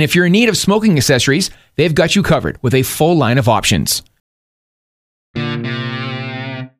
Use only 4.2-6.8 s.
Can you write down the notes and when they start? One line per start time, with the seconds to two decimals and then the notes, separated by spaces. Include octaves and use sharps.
5.36 A#2 D3
5.65 C3